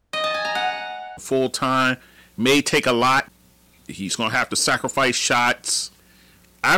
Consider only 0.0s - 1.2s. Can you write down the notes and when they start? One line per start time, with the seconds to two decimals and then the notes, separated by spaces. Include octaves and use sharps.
0.13 D#5
0.24 A5
0.34 G#5
0.45 A#5
0.55 F#5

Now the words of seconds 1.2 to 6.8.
full time, may take a lot. He's going to have to sacrifice shots. I